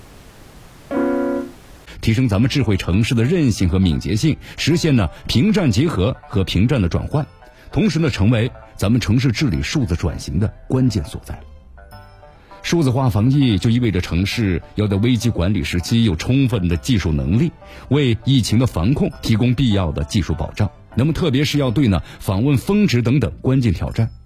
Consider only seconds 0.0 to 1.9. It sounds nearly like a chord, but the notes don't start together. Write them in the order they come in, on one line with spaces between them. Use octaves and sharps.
C#4 B3 F4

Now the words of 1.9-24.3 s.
提升咱们智慧城市的韧性和敏捷性，实现呢平战结合和平战的转换，同时呢成为咱们城市治理数字转型的关键所在。数字化防疫就意味着城市要在危机管理时期有充分的技术能力，为疫情的防控提供必要的技术保障。那么，特别是要对呢访问峰值等等关键挑战，